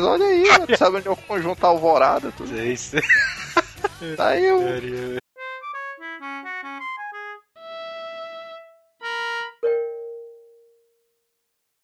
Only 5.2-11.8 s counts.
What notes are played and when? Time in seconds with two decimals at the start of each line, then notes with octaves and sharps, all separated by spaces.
5.38 C5
5.62 D6
5.74 C#5
6.00 E4
6.21 C#4
6.45 F#4
6.63 C#4
6.80 C6
6.98 G#5
7.13 G#4
7.60 E5
9.03 A#4 B5
9.63 A#4 C#5 D#5 G5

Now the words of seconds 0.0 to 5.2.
Olha aí. Tu sabe onde é o conjunto Alvorada? Tu, Sei, sei. Tá aí o.